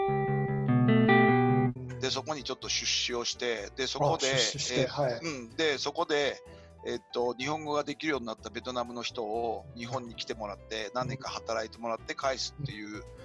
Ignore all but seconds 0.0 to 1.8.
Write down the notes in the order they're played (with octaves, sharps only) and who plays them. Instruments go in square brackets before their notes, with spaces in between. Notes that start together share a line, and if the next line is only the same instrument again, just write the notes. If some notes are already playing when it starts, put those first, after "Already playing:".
Already playing: [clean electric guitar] G4
C#2
C#2
C#2
B2
A3
B2 G4
B2
C#2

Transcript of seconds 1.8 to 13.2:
でそこにちょっと出資をしてでそこで、えはい。うん、でそこで、えっと、日本語ができるようになったベトナムの人を日本に来てもらって何年か働いてもらって返すっていう